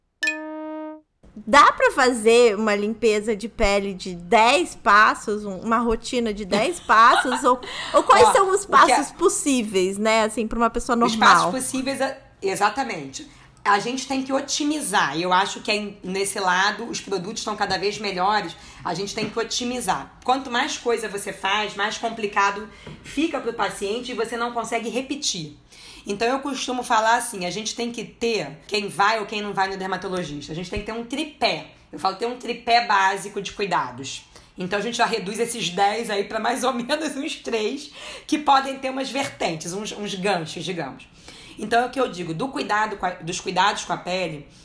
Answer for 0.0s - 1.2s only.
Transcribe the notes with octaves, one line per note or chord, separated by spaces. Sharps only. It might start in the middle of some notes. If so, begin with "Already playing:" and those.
D#4 A6 D#7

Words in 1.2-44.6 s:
Dá para fazer uma limpeza de pele de 10 passos, uma rotina de 10 passos? ou, ou quais Ó, são os passos é... possíveis, né? Assim, para uma pessoa normal? Os passos possíveis, é... exatamente. A gente tem que otimizar. Eu acho que é nesse lado os produtos estão cada vez melhores. A gente tem que otimizar. Quanto mais coisa você faz, mais complicado fica para o paciente e você não consegue repetir. Então eu costumo falar assim: a gente tem que ter, quem vai ou quem não vai no dermatologista, a gente tem que ter um tripé. Eu falo ter um tripé básico de cuidados. Então a gente já reduz esses 10 aí para mais ou menos uns 3 que podem ter umas vertentes, uns, uns ganchos, digamos. Então é o que eu digo, do cuidado a, dos cuidados com a pele,